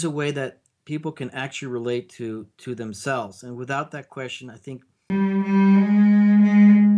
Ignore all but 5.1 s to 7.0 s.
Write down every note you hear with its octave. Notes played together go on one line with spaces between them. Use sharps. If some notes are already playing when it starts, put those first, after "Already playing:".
Already playing: G3
G3
G#3
G#3